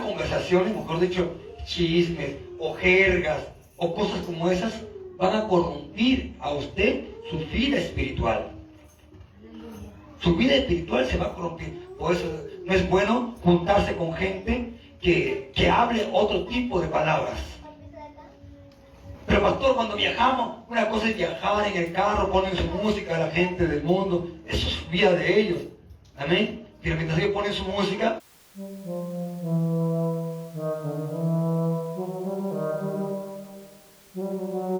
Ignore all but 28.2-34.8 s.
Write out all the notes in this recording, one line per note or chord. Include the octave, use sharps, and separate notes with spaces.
G3
F3
E3
D#3
D3
D#3
E3
F#3
F#3
G3
G3
D#3
G3
G3
F#3
G3
F#3
F#3